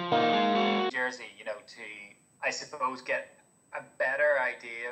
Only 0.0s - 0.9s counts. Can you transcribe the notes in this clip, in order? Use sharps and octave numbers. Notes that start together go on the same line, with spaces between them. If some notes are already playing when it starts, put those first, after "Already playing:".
Already playing: F3
A#3 D#4
G#3
F#4